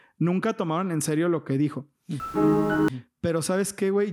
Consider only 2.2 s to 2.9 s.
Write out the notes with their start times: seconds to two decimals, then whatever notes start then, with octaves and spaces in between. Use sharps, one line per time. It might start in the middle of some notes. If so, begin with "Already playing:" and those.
Already playing: E6
2.34 D#3 G#3 D#4
2.70 D#3 G#3 D#4 F#6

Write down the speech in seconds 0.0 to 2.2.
nunca tomaron en serio lo que dijo.